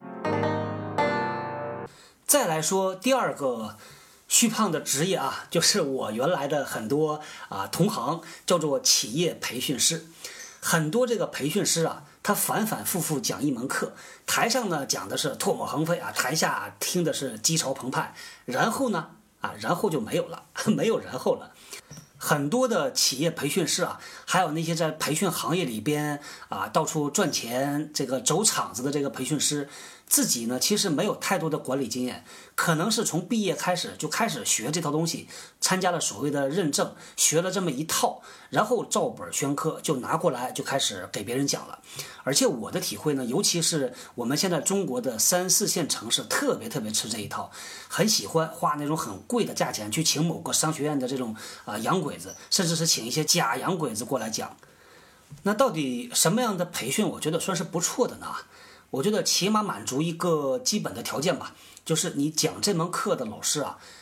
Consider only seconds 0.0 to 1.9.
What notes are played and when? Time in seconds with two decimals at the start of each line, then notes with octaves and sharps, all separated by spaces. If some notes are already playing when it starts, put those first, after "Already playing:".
Already playing: C#3 F#3 A3 C4 F4
0.24 G#1 G#2 D#3 G3 A#3 D#4
0.33 D4
0.43 D#4
0.98 C2 A#2 G3 B3 D4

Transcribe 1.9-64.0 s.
再来说第二个。虚胖的职业啊，就是我原来的很多啊同行，叫做企业培训师。很多这个培训师啊，他反反复复讲一门课，台上呢讲的是唾沫横飞啊，台下听的是激潮澎湃，然后呢啊，然后就没有了， 没有然后了。很多的企业培训师啊，还有那些在培训行业里边啊到处赚钱、这个走场子的这个培训师，自己呢其实没有太多的管理经验，可能是从毕业开始就开始学这套东西，参加了所谓的认证，学了这么一套，然后照本宣科就拿过来就开始给别人讲了。而且我的体会呢，尤其是我们现在中国的三四线城市，特别特别吃这一套，很喜欢花那种很贵的价钱去请某个商学院的这种啊洋鬼鬼子，甚至是请一些假洋鬼子过来讲。那到底什么样的培训，我觉得算是不错的呢？我觉得起码满足一个基本的条件吧，就是你讲这门课的老师啊，